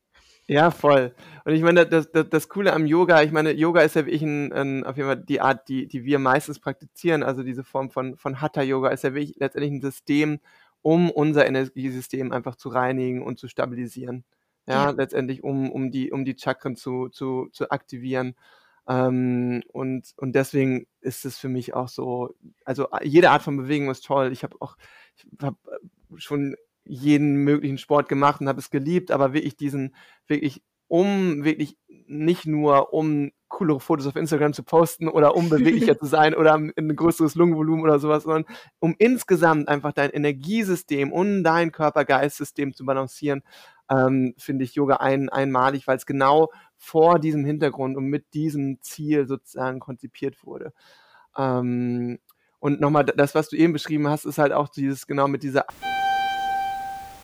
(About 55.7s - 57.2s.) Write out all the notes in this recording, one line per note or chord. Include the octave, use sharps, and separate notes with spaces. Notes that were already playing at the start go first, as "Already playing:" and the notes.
G5